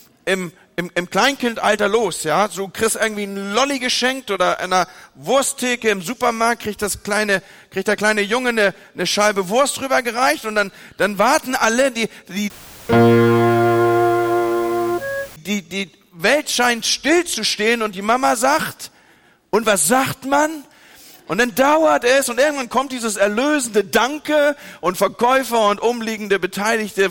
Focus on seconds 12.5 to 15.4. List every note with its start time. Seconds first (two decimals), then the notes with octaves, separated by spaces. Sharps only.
12.89 A#2 A#3 F4
14.99 C#5